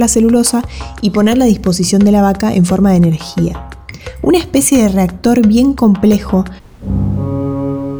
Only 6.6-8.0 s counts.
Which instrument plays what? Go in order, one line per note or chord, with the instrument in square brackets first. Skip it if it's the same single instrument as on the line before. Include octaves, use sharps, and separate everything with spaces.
[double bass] G1 C2
C#3